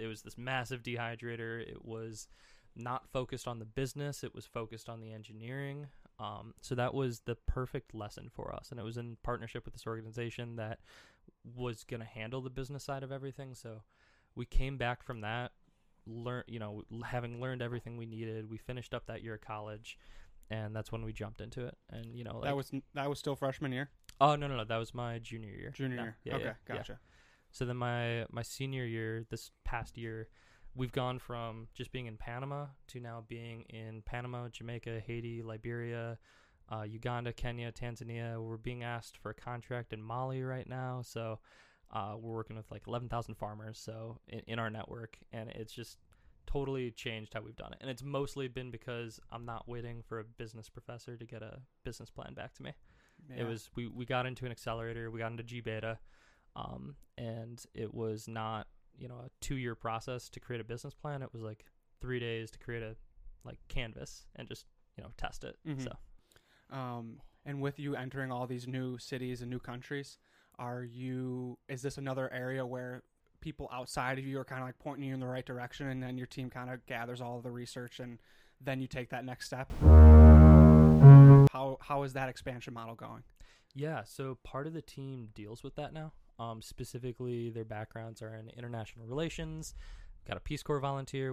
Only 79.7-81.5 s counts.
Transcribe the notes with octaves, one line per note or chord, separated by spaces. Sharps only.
D#2
C#3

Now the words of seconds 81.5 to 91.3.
How how is that expansion model going? yeah, so part of the team deals with that now. Um, specifically, their backgrounds are in international relations. Got a Peace Corps volunteer.